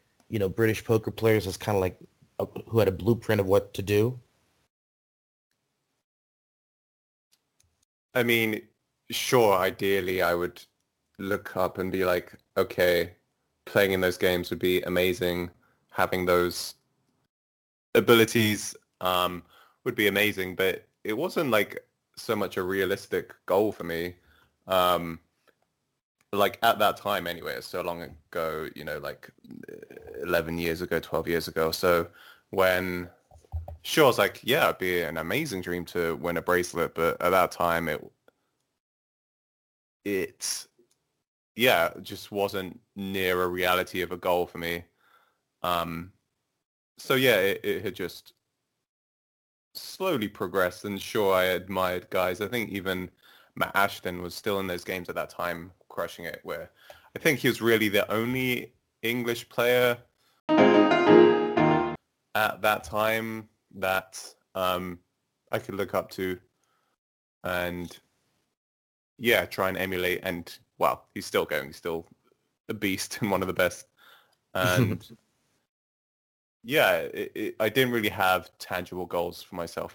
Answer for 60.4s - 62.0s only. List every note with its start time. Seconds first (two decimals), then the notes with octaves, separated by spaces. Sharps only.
60.49 D#4
60.57 A#2 G#3 C4 F4
60.74 D#4
60.91 F4
61.06 A#2 F3 A#3 D#4 G#4
61.56 D#2 D#3 A#3 F4
61.71 F4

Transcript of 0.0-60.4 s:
you know, British poker players as kind of like a, who had a blueprint of what to do? I mean, sure, ideally I would look up and be like, okay, playing in those games would be amazing. Having those abilities um, would be amazing, but it wasn't like so much a realistic goal for me. Um, like at that time anyway, so long ago, you know, like 11 years ago, 12 years ago. So when, sure, I was like, yeah, it'd be an amazing dream to win a bracelet, but at that time it, it, yeah, just wasn't near a reality of a goal for me. Um, so yeah, it, it had just slowly progressed and sure I admired guys. I think even Matt Ashton was still in those games at that time crushing it where I think he was really the only English player